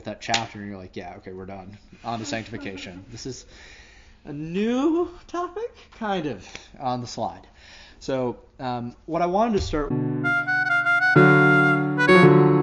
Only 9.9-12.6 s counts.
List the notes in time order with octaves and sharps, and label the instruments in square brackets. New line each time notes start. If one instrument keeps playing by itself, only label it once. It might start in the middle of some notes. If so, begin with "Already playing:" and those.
Already playing: [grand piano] B2 D3
[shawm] F5
F#5
F#5
F5
F5
F#5
[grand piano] D3 F#3 [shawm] F5
[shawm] B4
[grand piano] F#3 [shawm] C#5
[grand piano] F3
D3 F#3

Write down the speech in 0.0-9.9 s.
that chapter and you're like, yeah, okay, we're done. On to sanctification. this is a new topic, kind of, on the slide. So, um, what I wanted to start